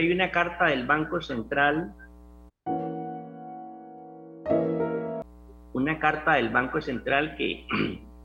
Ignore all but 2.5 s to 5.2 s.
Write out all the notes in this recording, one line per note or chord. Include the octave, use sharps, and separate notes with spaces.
E3 A#3 C#4 F#5
D#5
E3 A#3 C#4 E5
A#4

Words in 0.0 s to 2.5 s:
Hay una carta del Banco Central,